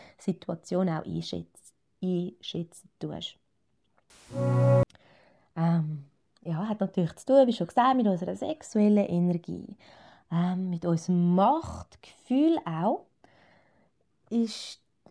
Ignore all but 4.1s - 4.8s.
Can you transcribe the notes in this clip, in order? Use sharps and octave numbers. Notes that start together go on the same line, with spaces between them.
B2 F#3 C#4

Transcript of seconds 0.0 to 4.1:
Situation auch einschätzen, einschätzen tust.